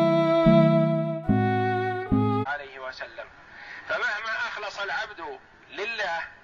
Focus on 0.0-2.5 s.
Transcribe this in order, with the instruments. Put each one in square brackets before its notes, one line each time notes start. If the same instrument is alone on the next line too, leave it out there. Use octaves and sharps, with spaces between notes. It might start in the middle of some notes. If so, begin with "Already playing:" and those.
Already playing: [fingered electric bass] D#3 F#3 A3 [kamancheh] E4
[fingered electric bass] D#3 F#3 A3
[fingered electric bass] A2 G#3 C4 [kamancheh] F#4
[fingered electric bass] A2 G#3 C4 [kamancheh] G#4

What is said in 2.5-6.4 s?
عليه وسلم. فمهما أخلص العبد لله